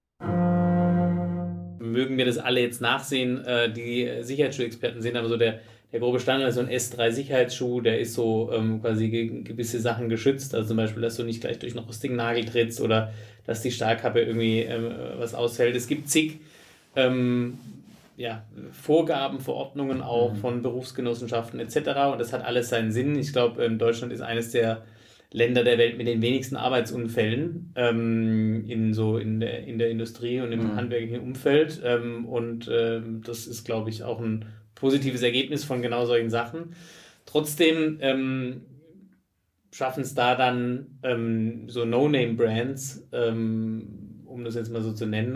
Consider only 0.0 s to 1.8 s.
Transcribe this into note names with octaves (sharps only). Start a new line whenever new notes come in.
G2 F3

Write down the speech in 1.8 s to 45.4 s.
mögen wir das alle jetzt nachsehen, äh, die Sicherheitsschuhexperten sind, aber so der, der grobe Standard ist so ein S3 Sicherheitsschuh, der ist so ähm, quasi gegen gewisse Sachen geschützt, also zum Beispiel, dass du nicht gleich durch einen rostigen Nagel trittst oder dass die Stahlkappe irgendwie ähm, was aushält. Es gibt zig ähm, ja, Vorgaben, Verordnungen auch mhm. von Berufsgenossenschaften etc. Und das hat alles seinen Sinn. Ich glaube, ähm, Deutschland ist eines der Länder der Welt mit den wenigsten Arbeitsunfällen ähm, in so in der in der Industrie und im mhm. handwerklichen Umfeld ähm, und ähm, das ist glaube ich auch ein positives Ergebnis von genau solchen Sachen. Trotzdem ähm, schaffen es da dann ähm, so No-Name-Brands, ähm, um das jetzt mal so zu nennen,